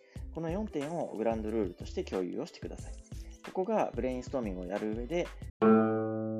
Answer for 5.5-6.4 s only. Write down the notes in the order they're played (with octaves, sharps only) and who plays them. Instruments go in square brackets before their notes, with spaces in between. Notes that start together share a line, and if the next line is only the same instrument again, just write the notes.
[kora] A2